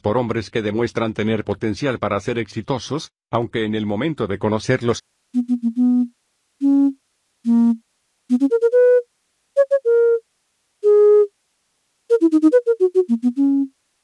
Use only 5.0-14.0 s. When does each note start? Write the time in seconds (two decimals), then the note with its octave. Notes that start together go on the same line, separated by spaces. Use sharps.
5.34 B3
5.49 B3
5.63 A#3
5.76 B3
6.61 C#4
7.45 A#3
8.30 B3
8.41 C#4
8.51 A#4
8.62 A#4
8.72 B4
9.57 C#5
9.71 C#5
9.85 A#4
10.84 G#4
12.10 A#4
12.21 E4
12.32 D#4
12.42 D#4
12.52 B4
12.67 A#4
12.80 F#4
12.95 F#4
13.09 A#3
13.23 B3
13.37 C#4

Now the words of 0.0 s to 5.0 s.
por hombres que demuestran tener potencial para ser exitosos, aunque en el momento de conocerlos